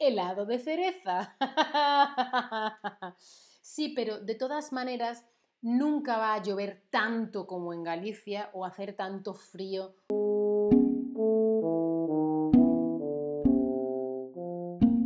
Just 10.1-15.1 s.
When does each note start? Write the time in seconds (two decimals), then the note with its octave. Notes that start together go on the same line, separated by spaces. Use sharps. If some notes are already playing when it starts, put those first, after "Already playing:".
Already playing: G#3 C4
10.71 B3 C#4
11.17 A3
11.62 E3
12.08 D#3
12.53 E3 B3 C#4
12.99 D3
13.45 C3 B3 C#4
14.36 F3
14.81 A#3 C4